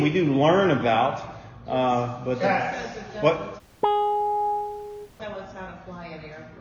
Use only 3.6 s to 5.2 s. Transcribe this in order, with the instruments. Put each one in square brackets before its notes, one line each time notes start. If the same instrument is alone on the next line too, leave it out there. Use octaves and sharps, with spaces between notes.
[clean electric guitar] G#4